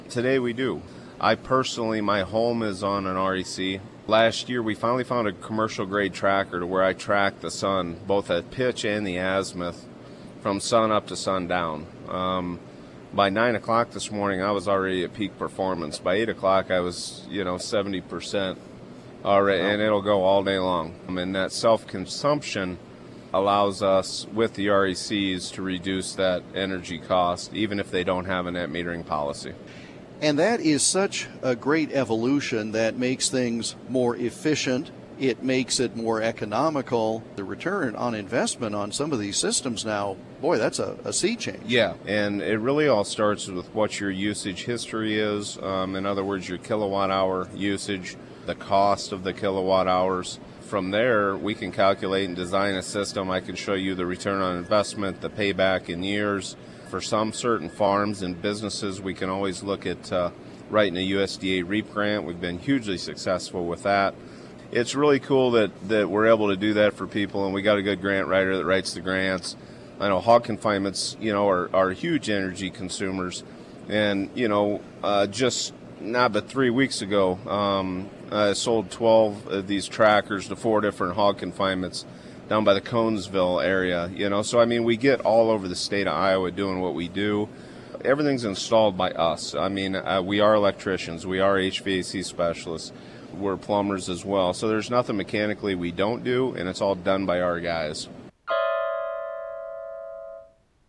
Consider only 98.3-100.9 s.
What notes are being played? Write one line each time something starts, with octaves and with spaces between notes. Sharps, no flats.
C#5 D5 E5 C6 D#6 F6